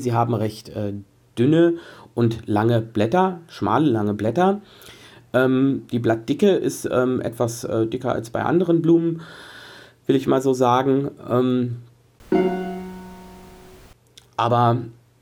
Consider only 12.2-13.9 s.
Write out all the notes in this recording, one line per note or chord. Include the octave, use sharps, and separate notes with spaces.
F#3 F5